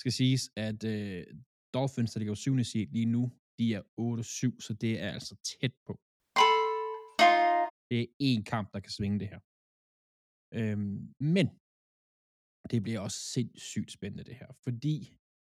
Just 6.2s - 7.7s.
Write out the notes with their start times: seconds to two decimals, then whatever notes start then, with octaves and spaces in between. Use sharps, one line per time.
6.36 A4 B5 C6
7.19 D#4 F4 C6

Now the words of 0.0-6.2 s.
Skal siges, at øh, Dolphins, der ligger 7. seed lige nu, de er 8-7, så det er altså tæt på.